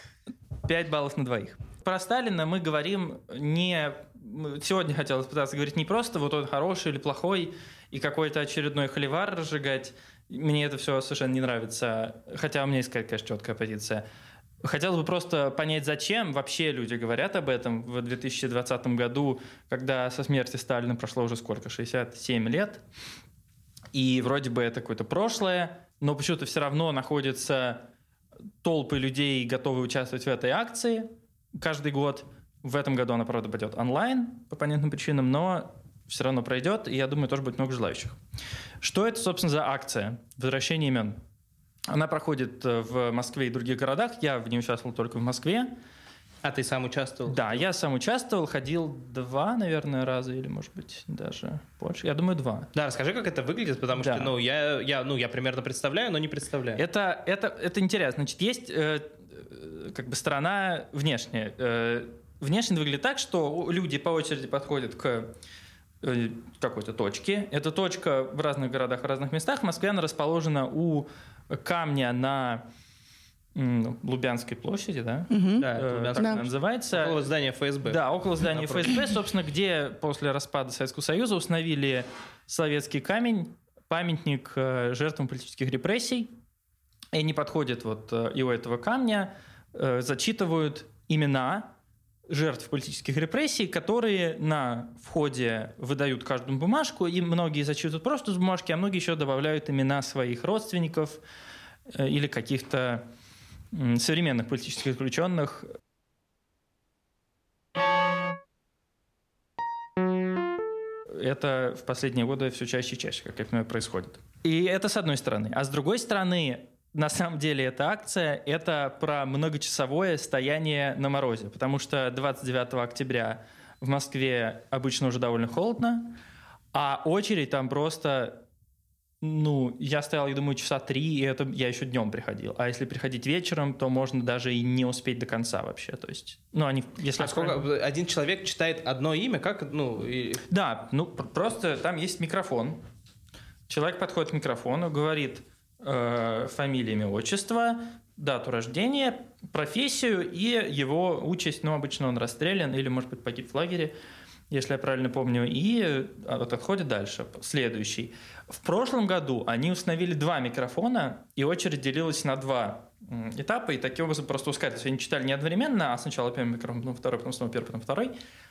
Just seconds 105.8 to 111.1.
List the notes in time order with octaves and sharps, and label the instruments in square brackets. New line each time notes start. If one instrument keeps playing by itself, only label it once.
[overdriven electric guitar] F3 A5 [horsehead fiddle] C#5
[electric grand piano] A#5
F#3
F4
A4